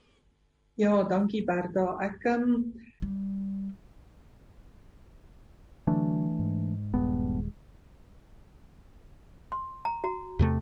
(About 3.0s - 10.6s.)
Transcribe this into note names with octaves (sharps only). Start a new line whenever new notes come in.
G3
D3 E3 F#3 A3 D4
G#2
D#1 G2 G#3 B3
C6
A#5
F#4 A#5
E2 C3 A3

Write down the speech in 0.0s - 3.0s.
Ja, dankie Bertha. Ek um,